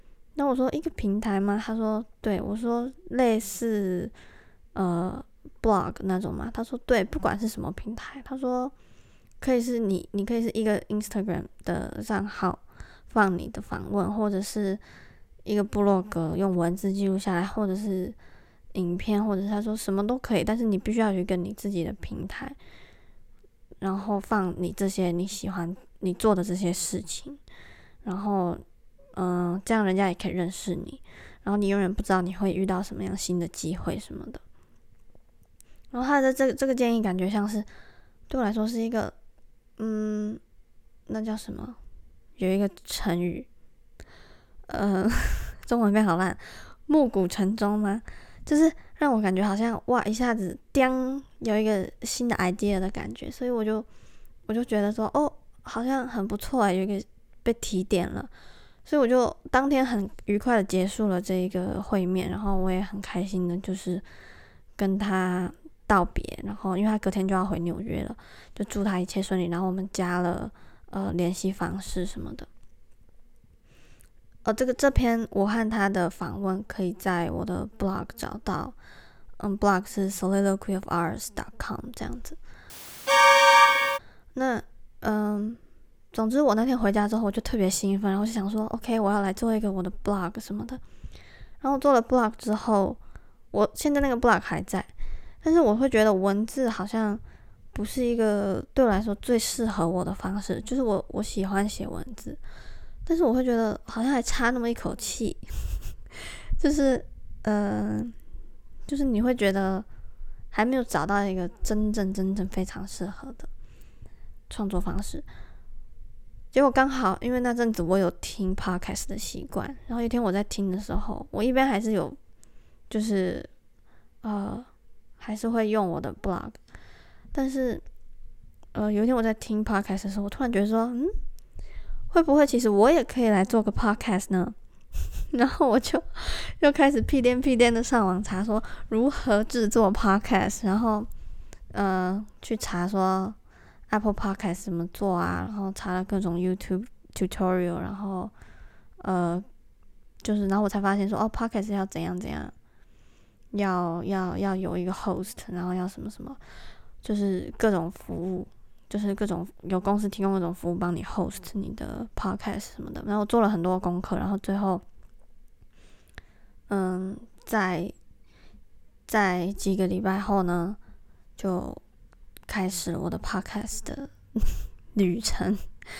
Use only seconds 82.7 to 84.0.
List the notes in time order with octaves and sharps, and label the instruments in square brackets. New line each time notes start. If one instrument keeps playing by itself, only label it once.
[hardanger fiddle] C#5 [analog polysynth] A#5 D6 G6